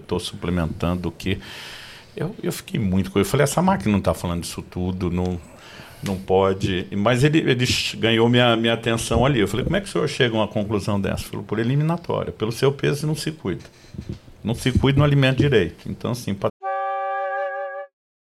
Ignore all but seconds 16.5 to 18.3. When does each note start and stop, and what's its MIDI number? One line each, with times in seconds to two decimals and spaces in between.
16.62 17.78 67
16.62 17.78 73